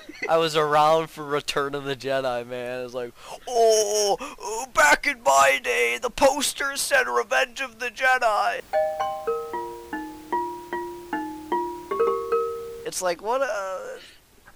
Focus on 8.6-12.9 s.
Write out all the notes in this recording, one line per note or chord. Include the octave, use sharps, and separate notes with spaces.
D#5 G5
G5 C6
A#4
F4
D#4
F4
F4
D#4
F4
G4
A#4
G4
A#4